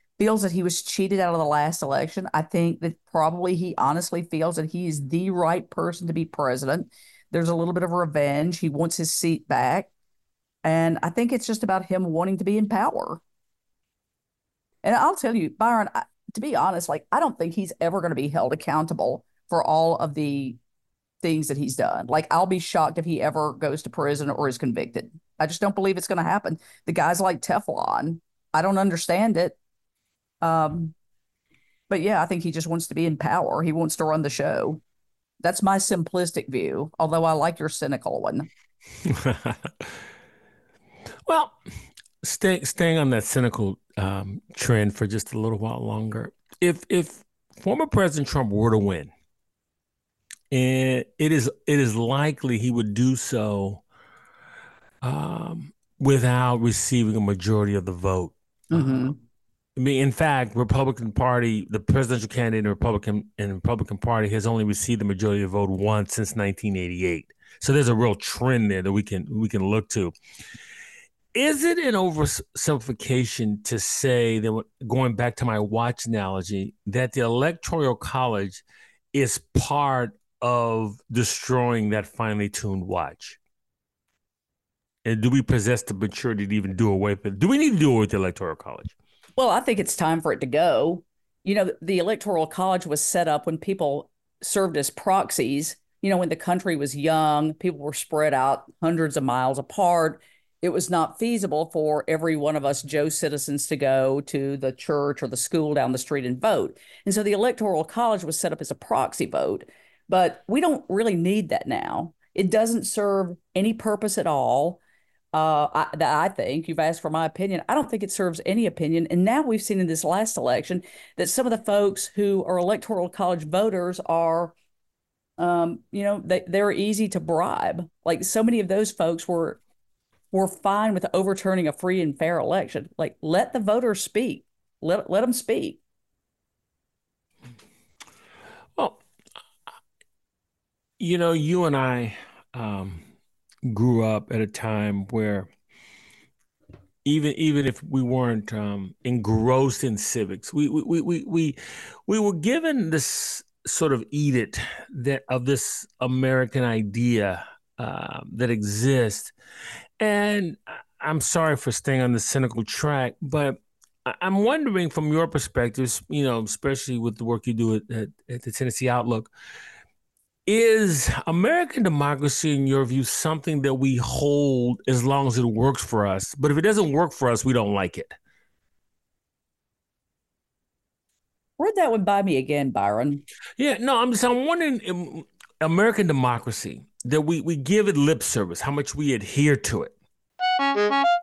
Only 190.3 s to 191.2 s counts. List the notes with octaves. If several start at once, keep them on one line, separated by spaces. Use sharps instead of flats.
F#5
C#4
G#3
C#4
F5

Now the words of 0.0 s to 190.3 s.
feels that he was cheated out of the last election. I think that probably he honestly feels that he is the right person to be president. There's a little bit of revenge. He wants his seat back. And I think it's just about him wanting to be in power. And I'll tell you, Byron, I, to be honest, like I don't think he's ever going to be held accountable for all of the things that he's done. Like I'll be shocked if he ever goes to prison or is convicted. I just don't believe it's going to happen. The guy's like Teflon. I don't understand it. Um, but yeah, I think he just wants to be in power. He wants to run the show. That's my simplistic view, although I like your cynical one. well, stay, staying on that cynical um, trend for just a little while longer. If if former President Trump were to win, and it is it is likely he would do so um, without receiving a majority of the vote. Mm-hmm. I mean, in fact, Republican Party, the presidential candidate in Republican and Republican Party has only received the majority of vote once since 1988. So there's a real trend there that we can we can look to. Is it an oversimplification to say that going back to my watch analogy that the electoral college is part of destroying that finely tuned watch? And do we possess the maturity to even do away with it? Do we need to do away with the electoral college? Well, I think it's time for it to go. You know, the electoral college was set up when people served as proxies. You know, when the country was young, people were spread out hundreds of miles apart it was not feasible for every one of us Joe citizens to go to the church or the school down the street and vote. And so the Electoral College was set up as a proxy vote. But we don't really need that now. It doesn't serve any purpose at all. Uh, I, I think you've asked for my opinion. I don't think it serves any opinion. And now we've seen in this last election that some of the folks who are electoral college voters are, um, you know, they, they're easy to bribe. Like so many of those folks were we're fine with overturning a free and fair election. Like, let the voters speak. Let let them speak. Well, you know, you and I um, grew up at a time where even even if we weren't um, engrossed in civics, we we we we we were given this sort of edict that of this American idea uh, that exists, and I'm sorry for staying on the cynical track, but I'm wondering from your perspective, you know, especially with the work you do at, at, at, the Tennessee Outlook, is American democracy, in your view, something that we hold as long as it works for us? But if it doesn't work for us, we don't like it. Read that one by me again, Byron. Yeah, no, I'm just I'm wondering um, American democracy that we we give it lip service, how much we adhere to it,